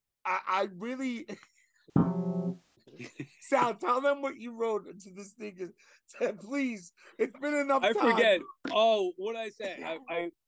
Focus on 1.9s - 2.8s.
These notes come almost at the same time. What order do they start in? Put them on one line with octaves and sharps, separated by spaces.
C3 F3 F#3